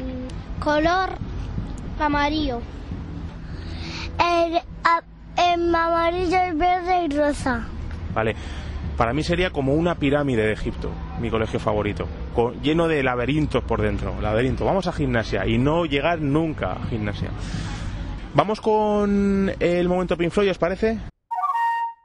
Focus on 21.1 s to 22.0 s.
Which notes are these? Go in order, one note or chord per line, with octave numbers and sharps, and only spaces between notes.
A#5
F#5
D6
C#6
A#5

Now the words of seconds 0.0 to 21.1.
Color amarillo. El, en amarillo, el verde y rosa. Vale. Para mí sería como una pirámide de Egipto, mi colegio favorito, con- lleno de laberintos por dentro. Laberinto. Vamos a gimnasia y no llegar nunca a gimnasia. Vamos con el momento Pink Floyd, ¿os parece?